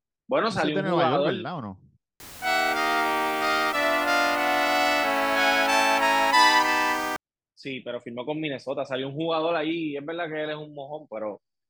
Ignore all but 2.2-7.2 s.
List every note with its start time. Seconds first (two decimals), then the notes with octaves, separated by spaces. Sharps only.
2.44 A#3 D#4 G4 E5 F#5
2.75 D#5 F5
3.41 D#5 F5
3.73 B3 D4 F4 D5 E5
4.06 D#5 F5
4.38 E5 F#5
5.02 A3 C#4 E4
5.35 F#5 G#5
5.67 G5 A5
6.01 G#5 A#5
6.32 B3 D#4 G4 A5 B5
6.65 A5 B5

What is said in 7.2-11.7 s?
Sí, pero firmó con Minnesota. Salió un jugador ahí, y es verdad que él es un mojón, pero